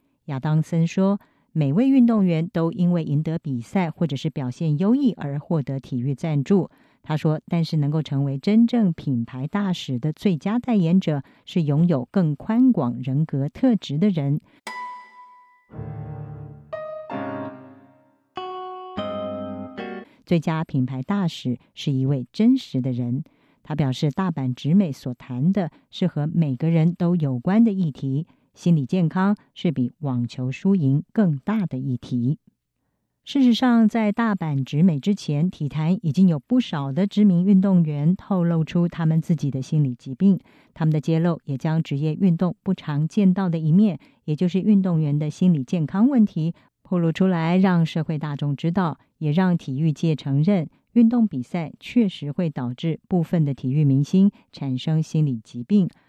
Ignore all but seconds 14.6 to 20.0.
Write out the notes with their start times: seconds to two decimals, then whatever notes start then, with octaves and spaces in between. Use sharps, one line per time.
14.67 B5
15.70 D#2 A2 D3 D#3
16.73 D#5
17.10 G#2 C3 G#3 C#4 F5 A5
18.37 F#4
18.97 G2 G#3 C4 D#5
19.78 G3 A#3 F#4